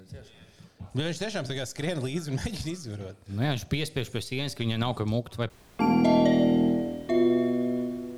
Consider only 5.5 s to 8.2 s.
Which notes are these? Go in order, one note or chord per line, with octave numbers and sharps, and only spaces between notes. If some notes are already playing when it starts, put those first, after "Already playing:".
E1 A3 A5 D7
D#5 E5 A5
D5
B2 F4 E5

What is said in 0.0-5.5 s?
ir tieši. Bet viņš tiešām skrien līdzi un mēģina izvarot. Nu, jā, viņš piespiež pie sienas, ka viņai nav ko mukt vai